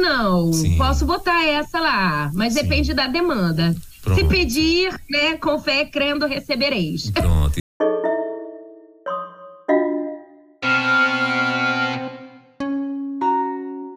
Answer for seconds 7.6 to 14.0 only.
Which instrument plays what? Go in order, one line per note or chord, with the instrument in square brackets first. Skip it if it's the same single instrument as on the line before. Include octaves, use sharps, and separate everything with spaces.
[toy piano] D#4 G#4 A4 C#5 D#5 C#6
E4 E5
C#5 C6 C#6 D#6
D4 F4 F#4 D#5 F5
[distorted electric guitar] B2 [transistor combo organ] C4 [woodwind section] B5 C#6 F6
[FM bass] C#4
[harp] F#4 A#5